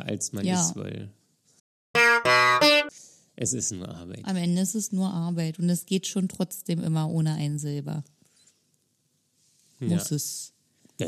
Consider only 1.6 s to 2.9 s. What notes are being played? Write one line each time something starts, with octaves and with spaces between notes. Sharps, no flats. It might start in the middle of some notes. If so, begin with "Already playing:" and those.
A#3
B2
D4